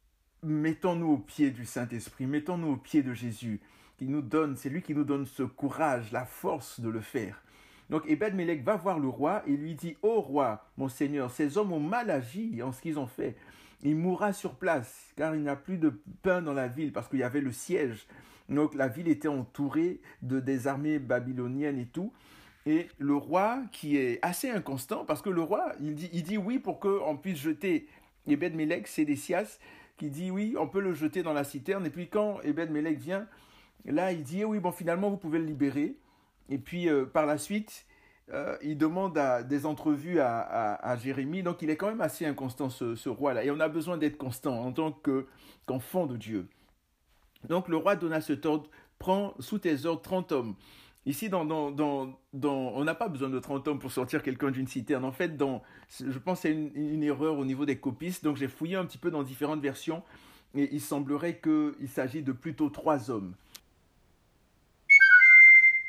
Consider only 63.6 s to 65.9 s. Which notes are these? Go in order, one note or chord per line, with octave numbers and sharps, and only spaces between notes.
C#7
G6
F#6
C7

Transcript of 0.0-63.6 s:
mettons-nous au pied du Saint-Esprit, mettons-nous au pied de Jésus, qui nous donne, c'est lui qui nous donne ce courage, la force de le faire. Donc Ebed Melech va voir le roi et lui dit Ô roi, mon seigneur, ces hommes ont mal agi en ce qu'ils ont fait. Il mourra sur place, car il n'y a plus de pain dans la ville, parce qu'il y avait le siège. Donc la ville était entourée de des armées babyloniennes et tout. Et le roi, qui est assez inconstant, parce que le roi, il dit, il dit oui pour qu'on puisse jeter Ebed Melech, Sédécias, qui dit oui, on peut le jeter dans la citerne. Et puis quand Ebed Melech vient, là, il dit oui, bon, finalement, vous pouvez le libérer. Et puis euh, par la suite, euh, il demande à, des entrevues à, à, Jérémie. Donc il est quand même assez inconstant ce, roi-là. Et on a besoin d'être constant en tant qu'enfant de Dieu. Donc le roi donna cet ordre, prends sous tes ordres 30 hommes. Ici, dans, dans, dans, dans on n'a pas besoin de 30 hommes pour sortir quelqu'un d'une citerne. En fait, dans, je pense c'est une, une, erreur au niveau des copistes. Donc j'ai fouillé un petit peu dans différentes versions. Et il semblerait qu'il s'agit de plutôt trois hommes.